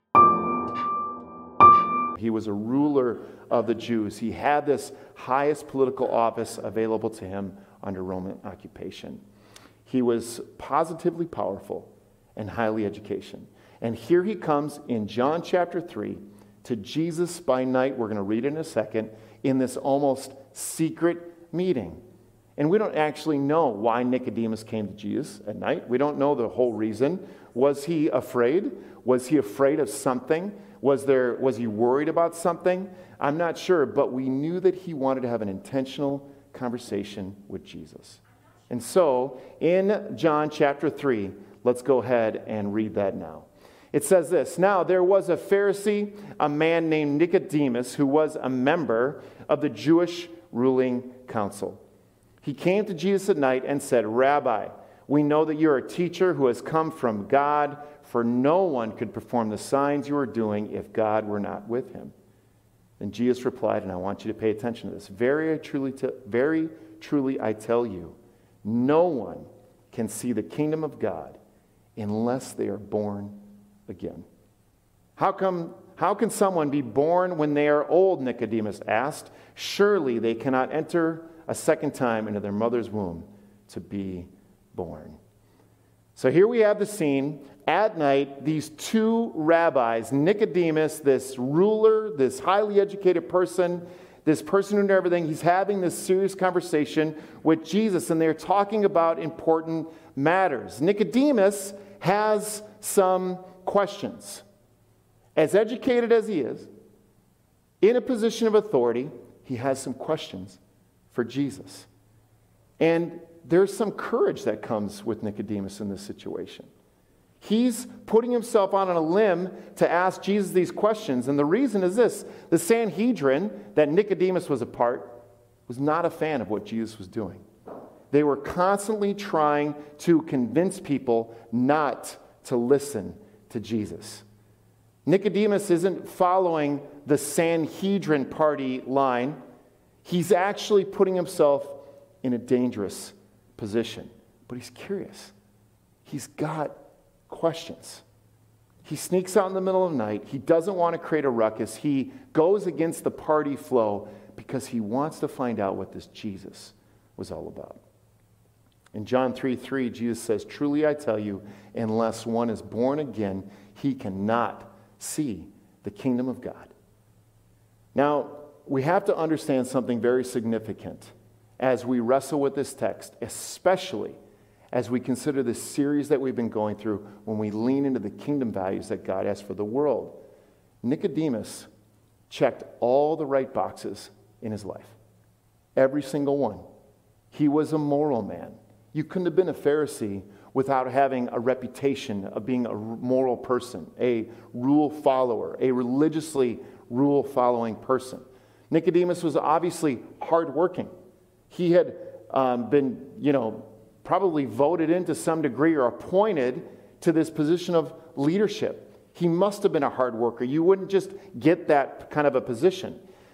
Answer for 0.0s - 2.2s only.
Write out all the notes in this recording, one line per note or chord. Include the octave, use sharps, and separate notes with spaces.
D6
D6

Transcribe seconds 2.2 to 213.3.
He was a ruler of the Jews. He had this highest political office available to him under Roman occupation. He was positively powerful and highly educated. And here he comes in John chapter 3 to Jesus by night. We're going to read in a second in this almost secret meeting. And we don't actually know why Nicodemus came to Jesus at night. We don't know the whole reason. Was he afraid? Was he afraid of something? Was, there, was he worried about something? I'm not sure, but we knew that he wanted to have an intentional conversation with Jesus. And so, in John chapter 3, let's go ahead and read that now. It says this Now there was a Pharisee, a man named Nicodemus, who was a member of the Jewish ruling council. He came to Jesus at night and said, Rabbi, we know that you're a teacher who has come from God, for no one could perform the signs you are doing if God were not with him. And Jesus replied, and I want you to pay attention to this. Very truly, very truly, I tell you, no one can see the kingdom of God unless they are born again. How come how can someone be born when they are old? Nicodemus asked. Surely they cannot enter a second time into their mother's womb to be born. So here we have the scene. At night, these two rabbis, Nicodemus, this ruler, this highly educated person, this person who knew everything, he's having this serious conversation with Jesus, and they're talking about important matters. Nicodemus has some questions. As educated as he is, in a position of authority, he has some questions for Jesus. And there's some courage that comes with Nicodemus in this situation. He's putting himself on a limb to ask Jesus these questions. And the reason is this the Sanhedrin that Nicodemus was a part was not a fan of what Jesus was doing. They were constantly trying to convince people not to listen to Jesus. Nicodemus isn't following the Sanhedrin party line, he's actually putting himself in a dangerous position. But he's curious, he's got questions. He sneaks out in the middle of the night. He doesn't want to create a ruckus. He goes against the party flow because he wants to find out what this Jesus was all about. In John 3 3, Jesus says, Truly I tell you, unless one is born again, he cannot see the kingdom of God. Now, we have to understand something very significant as we wrestle with this text, especially as we consider this series that we've been going through when we lean into the kingdom values that God has for the world. Nicodemus checked all the right boxes in his life, every single one. He was a moral man. You couldn't have been a Pharisee without having a reputation of being a moral person, a rule follower, a religiously rule following person. Nicodemus was obviously hardworking. He had um, been, you know, probably voted in to some degree or appointed to this position of leadership. He must have been a hard worker. You wouldn't just get that kind of a position.